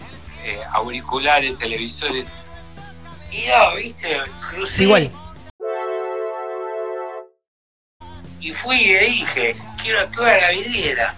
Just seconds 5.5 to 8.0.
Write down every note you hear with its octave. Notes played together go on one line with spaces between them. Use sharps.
F#4 A4 C5 E5